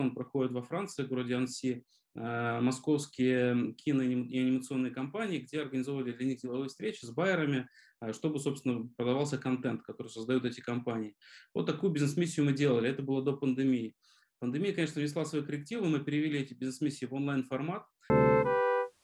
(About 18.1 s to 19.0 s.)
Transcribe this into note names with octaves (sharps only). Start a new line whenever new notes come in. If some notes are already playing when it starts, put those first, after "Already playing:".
Already playing: D2 C3 G3 A4 C5
G4 B4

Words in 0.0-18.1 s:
он проходит во Франции, в городе Анси, э, московские кино- и анимационные компании, где организовывали для них деловые встречи с байерами, э, чтобы, собственно, продавался контент, который создают эти компании. Вот такую бизнес-миссию мы делали, это было до пандемии. Пандемия, конечно, внесла свои коррективы, мы перевели эти бизнес-миссии в онлайн-формат,